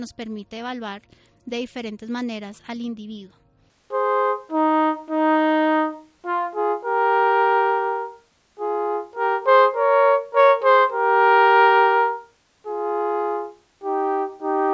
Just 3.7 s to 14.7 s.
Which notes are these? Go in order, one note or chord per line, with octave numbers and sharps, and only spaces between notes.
G#4 C5
D#4
D#4
F4
F4 G#4
G4 A#4
F4 G#4
G4 A#4
G#4 C5
A#4 C#5
A#4 C#5
G#4 C5
G4 A#4
F4 G#4
D#4 G4
D#4 G4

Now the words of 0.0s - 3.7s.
nos permite evaluar de diferentes maneras al individuo.